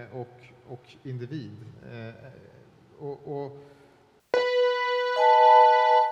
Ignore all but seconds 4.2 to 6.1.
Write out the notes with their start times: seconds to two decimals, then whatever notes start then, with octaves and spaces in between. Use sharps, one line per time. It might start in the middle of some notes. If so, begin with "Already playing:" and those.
4.34 B4
5.16 D#5 G#5 A5